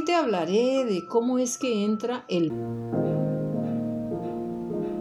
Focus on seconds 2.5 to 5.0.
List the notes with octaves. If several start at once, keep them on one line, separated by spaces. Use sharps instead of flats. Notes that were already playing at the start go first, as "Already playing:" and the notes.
Already playing: A#2 A#3 F4
D#3 G#3 C4 F4
A#2 A#3 D#4
F3 A#3 F4
F3 G#3 D#4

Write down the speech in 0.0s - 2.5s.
te hablaré de cómo es que entra el